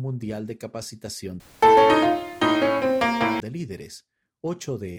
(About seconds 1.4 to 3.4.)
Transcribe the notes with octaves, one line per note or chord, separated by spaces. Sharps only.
A2 A4
C#4
D#4
F4
A2 D#4
C#4
C4
A#3
A2 A#3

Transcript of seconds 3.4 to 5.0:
de Líderes, 8 de